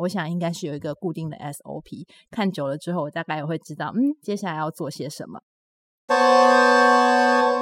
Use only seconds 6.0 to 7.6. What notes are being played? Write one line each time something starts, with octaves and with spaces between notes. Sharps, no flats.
B3 C5 C#5 A5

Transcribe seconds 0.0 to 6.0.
我想应该是有一个固定的 SOP，看久了之后，我大概也会知道，嗯，接下来要做些什么。